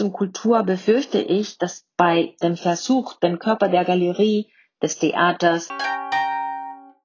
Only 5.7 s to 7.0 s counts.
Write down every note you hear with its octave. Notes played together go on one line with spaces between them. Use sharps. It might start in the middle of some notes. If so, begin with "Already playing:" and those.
Already playing: C#4 G4
G#5
G5 A#5
G5 A#5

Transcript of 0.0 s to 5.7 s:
und Kultur befürchte ich, dass bei dem Versuch, den Körper der Galerie, des Theaters,